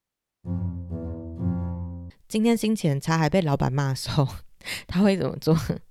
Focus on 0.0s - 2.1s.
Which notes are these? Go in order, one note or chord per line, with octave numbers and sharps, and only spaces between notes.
F2
E2
F2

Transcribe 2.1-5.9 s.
今天心情很差还被老板骂的时候，他会怎么做？